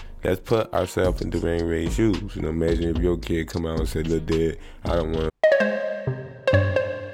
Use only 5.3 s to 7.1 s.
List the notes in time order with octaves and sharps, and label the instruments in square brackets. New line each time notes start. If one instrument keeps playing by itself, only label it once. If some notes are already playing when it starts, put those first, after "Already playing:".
[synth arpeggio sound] D#5
C#5
G#3 C5
C3
C5
G2 C#5
C5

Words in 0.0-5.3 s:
Let's put ourselves in Dwyane Wade's shoes. You know, imagine if your kid come out and said, "Look, Dad, I don't want